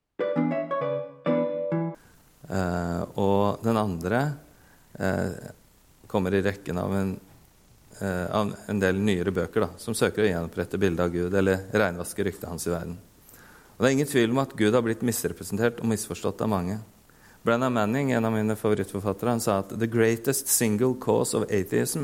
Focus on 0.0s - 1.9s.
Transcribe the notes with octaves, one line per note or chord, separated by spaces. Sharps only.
B4 D5
E3 B3 D4
C#5 E5
C#5
C#3 B4 D5
E3 B3 D4 B4 D5
E3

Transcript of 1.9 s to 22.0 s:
Eh, og den andre eh, kommer i rekken av en, eh, av en del nyere bøker da, som søker å gjenopprette bildet av Gud eller reinvaske ryktet hans i verden. Og Det er ingen tvil om at Gud har blitt misrepresentert og misforstått av mange. Brennan Manning, en av mine favorittforfattere, han sa at the greatest single cause of atheism